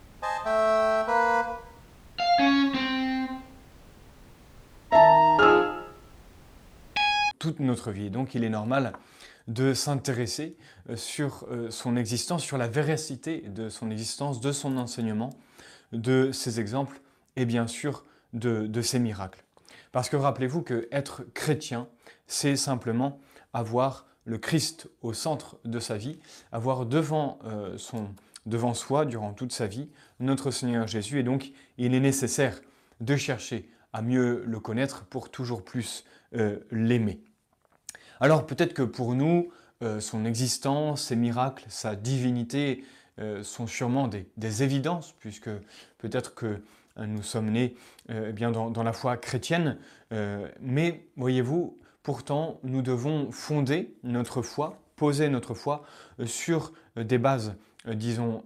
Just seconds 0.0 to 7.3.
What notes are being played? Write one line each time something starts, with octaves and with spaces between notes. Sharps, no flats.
C5 D#5 G#5 A5
A3 E5 G5
A#3 B4
F5
C#4
C4
D#3 E5 A5 A#5
F3 D#4 G#4 E6 F6
G#5